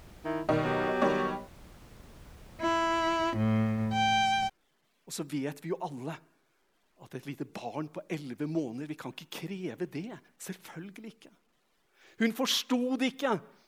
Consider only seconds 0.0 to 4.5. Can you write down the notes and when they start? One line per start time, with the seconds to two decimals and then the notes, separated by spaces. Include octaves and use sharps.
0.25 D#3 E4
0.49 B2 D#3 G3
0.64 F#3 B3 G4
1.02 D#3 G3 C#5
2.62 E4
3.37 A2
3.93 G5